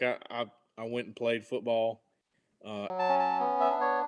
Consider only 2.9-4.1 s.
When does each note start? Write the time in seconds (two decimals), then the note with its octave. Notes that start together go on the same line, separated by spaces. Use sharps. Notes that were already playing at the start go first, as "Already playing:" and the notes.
Already playing: F#3
2.99 A5
3.09 C#4
3.19 A5
3.40 B3
3.60 E5
3.71 D4
3.81 C#5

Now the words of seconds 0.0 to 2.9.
I I, I went and played football uh,